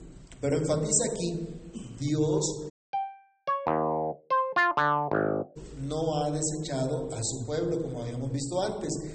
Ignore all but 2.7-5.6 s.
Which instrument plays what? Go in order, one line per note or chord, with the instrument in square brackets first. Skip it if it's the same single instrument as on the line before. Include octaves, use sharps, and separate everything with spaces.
[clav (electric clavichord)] G5
C#5
D#2
C5
F4
D3
G#1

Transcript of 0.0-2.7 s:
Pero enfatiza aquí, Dios